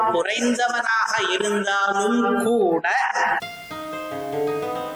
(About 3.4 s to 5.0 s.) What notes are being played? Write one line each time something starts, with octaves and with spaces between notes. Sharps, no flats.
F5
D#4
C5
C#3
D3
D#4
B3
C4